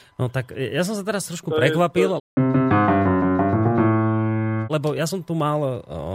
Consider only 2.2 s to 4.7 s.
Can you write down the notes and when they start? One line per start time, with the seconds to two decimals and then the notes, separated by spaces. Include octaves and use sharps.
2.37 C3
2.54 C3
2.71 G#2
2.88 G2
3.05 F#2
3.22 F#2
3.39 G2
3.52 A2
3.65 A#2
3.78 A2